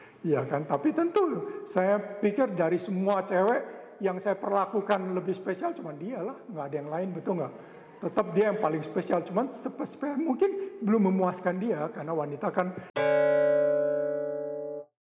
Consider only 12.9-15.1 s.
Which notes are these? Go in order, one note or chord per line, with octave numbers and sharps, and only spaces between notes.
D3 C#4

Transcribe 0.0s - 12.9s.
Iya kan, tapi tentu saya pikir dari semua cewek yang saya perlakukan lebih spesial cuma dia lah, nggak ada yang lain, betul nggak? Tetap dia yang paling spesial, cuman spesial mungkin belum memuaskan dia karena wanita kan